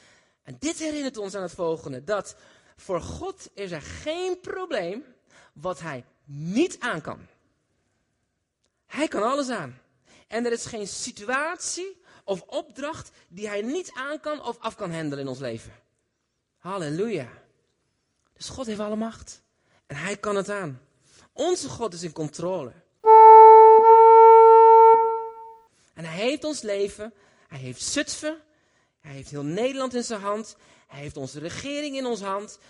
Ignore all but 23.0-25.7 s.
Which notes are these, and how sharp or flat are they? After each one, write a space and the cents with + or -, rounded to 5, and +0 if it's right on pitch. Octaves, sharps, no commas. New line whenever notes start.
A4 +10
A4 +45